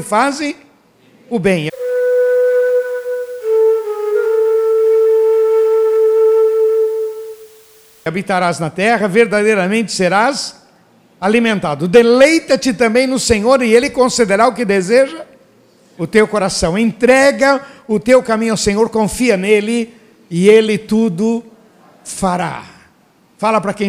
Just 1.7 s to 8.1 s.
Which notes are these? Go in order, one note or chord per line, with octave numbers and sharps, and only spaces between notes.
C5
B4
A4
G#4
A#4
A4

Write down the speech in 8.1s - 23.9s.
habitarás na terra, verdadeiramente serás alimentado. Deleita-te também no Senhor e Ele concederá o que deseja o teu coração. Entrega o teu caminho ao Senhor, confia nele e Ele tudo fará. Fala para quem